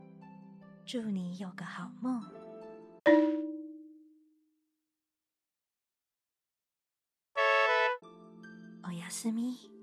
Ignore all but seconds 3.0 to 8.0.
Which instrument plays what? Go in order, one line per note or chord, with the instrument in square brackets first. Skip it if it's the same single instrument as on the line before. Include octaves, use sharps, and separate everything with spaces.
[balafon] D#4 E4 D5
[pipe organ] A4 E5 [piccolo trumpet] C#5
[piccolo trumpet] B4